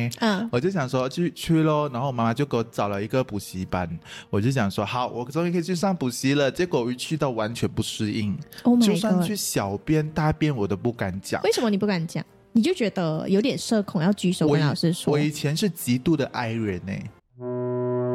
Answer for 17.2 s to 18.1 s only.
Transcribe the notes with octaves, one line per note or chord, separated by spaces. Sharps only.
B2